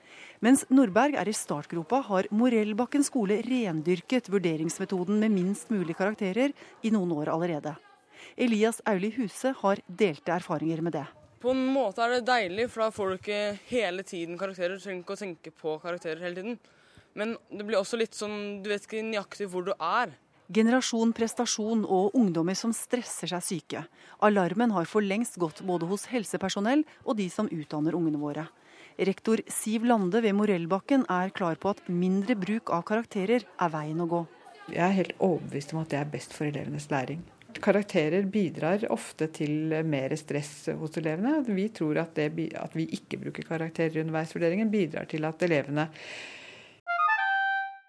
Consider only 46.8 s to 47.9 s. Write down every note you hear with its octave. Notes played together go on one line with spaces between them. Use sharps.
F5
D#6
A5
G5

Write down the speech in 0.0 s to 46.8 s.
Mens Nordberg er i startgropa, har Morellbakken skole rendyrket vurderingsmetoden med minst mulig karakterer i noen år allerede. Elias Auli Huse har delte erfaringer med det. På en måte er det deilig, for da får du ikke hele tiden karakterer. Du trenger ikke å tenke på karakterer hele tiden. Men det blir også litt sånn, du vet ikke nøyaktig hvor du er. Generasjon prestasjon og ungdommer som stresser seg syke. Alarmen har for lengst gått både hos helsepersonell og de som utdanner ungene våre. Rektor Siv Lande ved Morellbakken er klar på at mindre bruk av karakterer er veien å gå. Jeg er helt overbevist om at det er best for elevenes læring. Karakterer bidrar ofte til mer stress hos elevene. Vi tror at, det, at vi ikke bruker karakterer i underveisvurderingen bidrar til at elevene